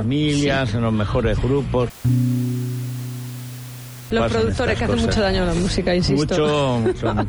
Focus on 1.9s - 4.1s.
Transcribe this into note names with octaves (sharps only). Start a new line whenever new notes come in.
B2 C#4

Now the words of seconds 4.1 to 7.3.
Los pasan productores estas que hacen cosas. mucho daño a la música, insisto. Mucho, mucho, mucho.